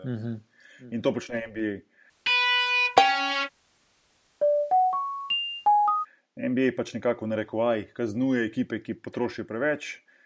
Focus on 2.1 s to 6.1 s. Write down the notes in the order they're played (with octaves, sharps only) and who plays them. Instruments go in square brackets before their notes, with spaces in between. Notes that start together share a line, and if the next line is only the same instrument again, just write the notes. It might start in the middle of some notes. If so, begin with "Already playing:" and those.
[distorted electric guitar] B4
[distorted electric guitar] C#4 [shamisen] G5
[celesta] D5
F#5
C#6
F7
G#5
D#6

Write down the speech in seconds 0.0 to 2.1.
Uh -huh. In to počne NBA.